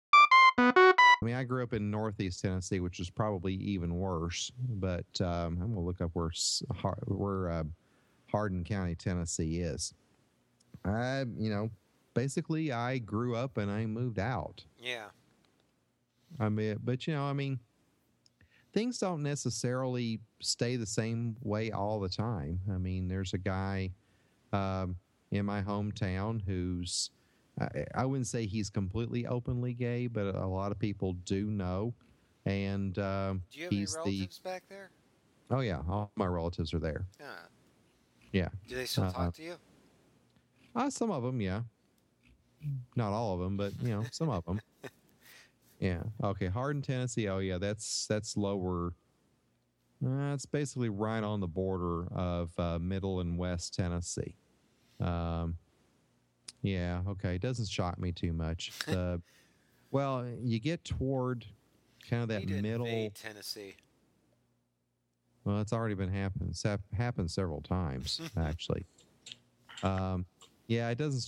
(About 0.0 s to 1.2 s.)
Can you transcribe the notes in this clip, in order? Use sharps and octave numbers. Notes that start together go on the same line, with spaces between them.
D6
C6
B3
F#4
B5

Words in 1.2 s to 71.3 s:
mean, I grew up in Northeast Tennessee, which is probably even worse. But um, I'm gonna look up where where uh, Hardin County, Tennessee is. I, you know, basically, I grew up and I moved out. Yeah. I mean, but you know, I mean, things don't necessarily stay the same way all the time. I mean, there's a guy um, in my hometown who's I, I, wouldn't say he's completely openly gay, but a lot of people do know. And um, do you have any relatives the, back there? Oh yeah, all my relatives are there. Yeah. Yeah. Do they still uh, talk to you? Uh, some of them, yeah. Not all of them, but you know, some of them. Yeah. Okay. Hardin, Tennessee. Oh yeah, that's that's lower. Uh, it's basically right on the border of uh, Middle and West Tennessee. Um, yeah, okay. It doesn't shock me too much. The, well, you get toward kind of that middle Tennessee. Well, it's already been happened. It's happened several times actually. Um, yeah, it doesn't